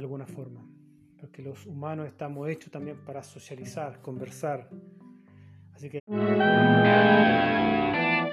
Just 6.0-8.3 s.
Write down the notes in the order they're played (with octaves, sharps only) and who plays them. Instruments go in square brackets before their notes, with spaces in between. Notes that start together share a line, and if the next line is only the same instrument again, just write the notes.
[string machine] A2 F#4 E5 [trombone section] G#3
[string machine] A#2 E3 B3 [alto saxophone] G5
[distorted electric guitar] G2 [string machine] A3 G#6
[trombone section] F2 B2
C2 E3 F#4
[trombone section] E3 F3 B3 [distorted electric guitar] D4 [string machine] D5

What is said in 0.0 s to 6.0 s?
alguna forma. Porque los humanos estamos hechos también para socializar, conversar. Así que